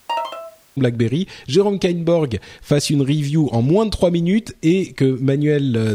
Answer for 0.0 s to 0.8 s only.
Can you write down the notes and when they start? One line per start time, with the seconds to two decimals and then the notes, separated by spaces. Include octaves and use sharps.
0.09 A#5
0.17 E5
0.25 C6
0.32 E5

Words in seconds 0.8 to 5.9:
BlackBerry, Jérôme Kainborg fasse une review en moins de 3 minutes et que Manuel euh,